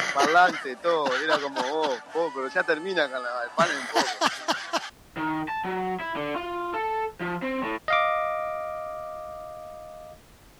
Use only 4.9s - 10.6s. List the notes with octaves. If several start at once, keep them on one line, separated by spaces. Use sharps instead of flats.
D#3
A5
F#3
E4
D3
F4
A4
F3
C4
A2
D#5 F5 D6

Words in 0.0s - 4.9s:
parlantes, todo. Era como, oh, oh, pero ya termina carnaval, paren un poco.